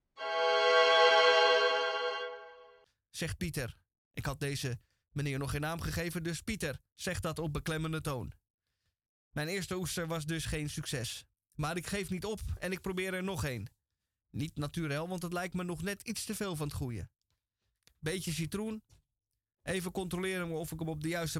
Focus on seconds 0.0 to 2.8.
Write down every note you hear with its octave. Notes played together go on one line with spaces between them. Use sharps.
G#4 B4 E5 C#6 F6 G6